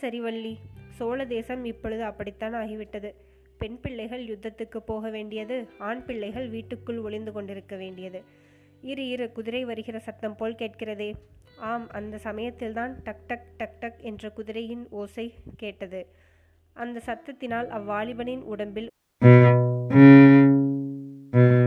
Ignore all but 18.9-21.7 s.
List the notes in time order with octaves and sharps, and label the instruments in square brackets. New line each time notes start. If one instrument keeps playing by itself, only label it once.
[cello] B2
C#3
B2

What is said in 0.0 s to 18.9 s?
சரிவள்ளி சோழ தேசம் இப்பொழுது அப்படித்தான் ஆகிவிட்டது. பெண் பிள்ளைகள் யுத்தத்துக்கு போக வேண்டியது ஆண் பிள்ளைகள் வீட்டுக்குள் ஒளிந்து கொண்டிருக்க வேண்டியது. இரு இரு குதிரை வருகிற சத்தம் போல் கேட்கிறதே. ஆம் அந்த சமயத்தில்தான் டக் டக் டக் டக் என்ற குதிரையின் ஓசை கேட்டது. அந்த சத்தத்தினால் அவ்வாலிபனின் உடம்பில்